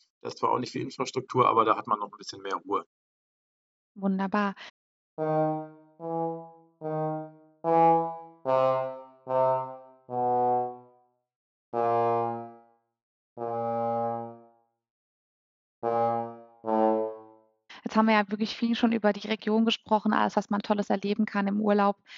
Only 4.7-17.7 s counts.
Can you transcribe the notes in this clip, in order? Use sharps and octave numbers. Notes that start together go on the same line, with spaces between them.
D#3
E3
D#3
E3
C3
C3
B2
A#2
A#2
A#2
A2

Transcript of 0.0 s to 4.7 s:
Das ist zwar auch nicht viel Infrastruktur, aber da hat man noch ein bisschen mehr Ruhe. Wunderbar.